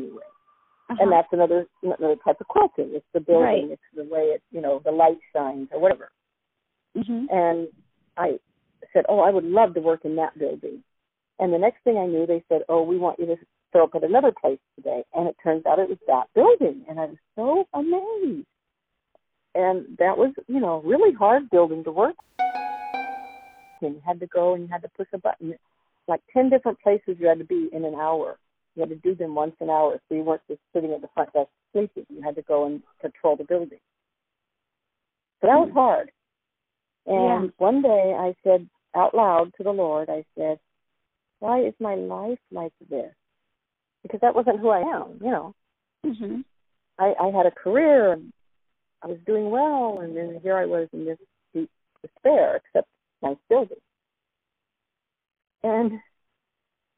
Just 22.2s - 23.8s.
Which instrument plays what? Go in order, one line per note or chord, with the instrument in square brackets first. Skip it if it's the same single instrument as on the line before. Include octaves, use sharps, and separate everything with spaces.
[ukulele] F#5
G#5
G5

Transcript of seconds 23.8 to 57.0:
in. You had to go and you had to push a button. Like 10 different places you had to be in an hour. You had to do them once an hour, so you weren't just sitting at the front desk sleeping. You had to go and patrol the building. So that was hmm. hard. And yeah. one day I said out loud to the Lord, I said, why is my life like this? Because that wasn't who I am, you know. Mm-hmm. I, I had a career and I was doing well, and then here I was in this deep despair, except my building. And